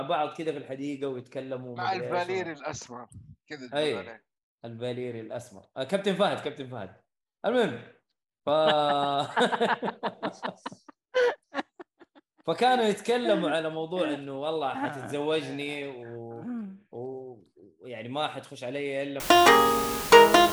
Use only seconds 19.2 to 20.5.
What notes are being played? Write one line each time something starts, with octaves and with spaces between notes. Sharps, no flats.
F4
C#3 G3 A#3 G#4
E3 G#3 A#4
F4